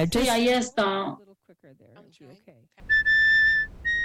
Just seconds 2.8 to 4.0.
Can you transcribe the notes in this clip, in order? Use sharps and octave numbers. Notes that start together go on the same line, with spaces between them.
A6
A6
A#6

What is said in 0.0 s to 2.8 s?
Sí, just ahí a está. little quicker there. Okay.